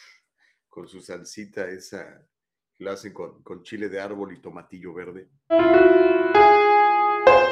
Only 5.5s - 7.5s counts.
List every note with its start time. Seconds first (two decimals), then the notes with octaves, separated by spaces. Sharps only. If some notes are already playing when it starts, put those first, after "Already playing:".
Already playing: E4
5.59 F4
5.74 F#4
6.35 G#4
7.27 C5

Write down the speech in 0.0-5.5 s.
con su salsita esa que la hacen con, con chile de árbol y tomatillo verde.